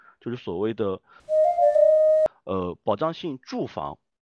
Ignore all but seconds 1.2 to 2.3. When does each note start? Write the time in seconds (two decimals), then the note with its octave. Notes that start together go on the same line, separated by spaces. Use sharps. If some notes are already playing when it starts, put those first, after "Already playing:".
1.30 D#5
1.45 F5
1.60 D5
1.75 D#5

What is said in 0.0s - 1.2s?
就是所谓的